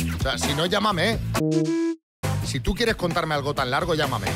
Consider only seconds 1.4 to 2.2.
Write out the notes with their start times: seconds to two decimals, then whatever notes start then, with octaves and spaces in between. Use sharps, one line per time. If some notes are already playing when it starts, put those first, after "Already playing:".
Already playing: D#3
1.52 E4
1.65 E4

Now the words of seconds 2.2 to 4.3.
Si tú quieres contarme algo tan largo, llámame.